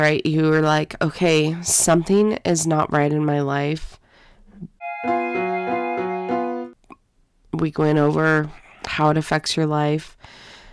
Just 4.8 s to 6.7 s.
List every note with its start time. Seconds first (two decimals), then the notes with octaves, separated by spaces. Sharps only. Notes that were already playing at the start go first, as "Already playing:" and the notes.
Already playing: F5 G#5
5.04 B3 F4
5.35 F#3
5.67 B3 F4
5.97 F#3
6.29 B3 F4